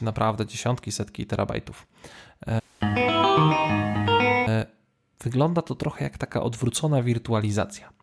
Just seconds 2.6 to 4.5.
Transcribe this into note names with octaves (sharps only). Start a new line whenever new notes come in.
G#2
B3
E4
G4
D#3
D#4
G#2
G#2
A#4
B3